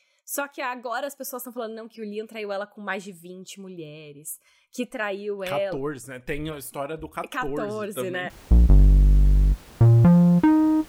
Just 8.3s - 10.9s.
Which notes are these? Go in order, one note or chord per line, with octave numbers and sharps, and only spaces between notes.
A#1
G1
A#2
F3
D#4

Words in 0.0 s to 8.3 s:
Só que agora as pessoas estão falando, não, que o Liam traiu ela com mais de 20 mulheres. Que traiu ela. 14, né? Tem a história do 14, 14 também, né?